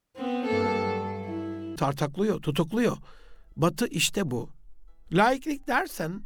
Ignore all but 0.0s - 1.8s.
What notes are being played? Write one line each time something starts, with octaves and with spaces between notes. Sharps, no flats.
B3 C4
G2 A#3 A4
F#3
E4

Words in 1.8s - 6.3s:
tartaklıyor, tutukluyor. Batı işte bu. Laiklik dersen